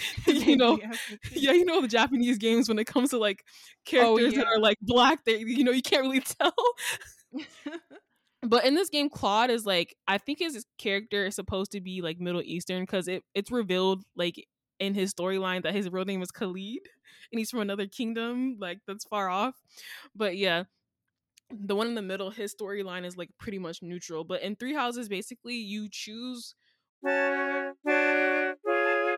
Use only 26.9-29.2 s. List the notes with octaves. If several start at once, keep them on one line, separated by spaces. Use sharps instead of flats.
C#4 F#4 C#5 A5
D4 F#4 C#5 A5
F4 G#4 C#5
A5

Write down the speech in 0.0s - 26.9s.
you know? Yeah, you know the Japanese games when it comes to like characters that yeah. are like black, they you know you can't really tell. But in this game, Claude is like I think his character is supposed to be like Middle Eastern because it it's revealed like in his storyline that his real name is Khalid and he's from another kingdom like that's far off. But yeah, the one in the middle, his storyline is like pretty much neutral. But in Three Houses, basically you choose